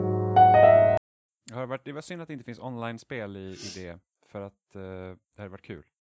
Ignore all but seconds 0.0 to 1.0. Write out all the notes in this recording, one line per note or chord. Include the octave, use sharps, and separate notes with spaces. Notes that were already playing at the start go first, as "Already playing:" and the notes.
Already playing: G#2 F#3
F#5
D#5
E5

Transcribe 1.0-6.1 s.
det, har varit, det var synd att det inte finns online-spel i, i det. För att eh, det hade varit kul.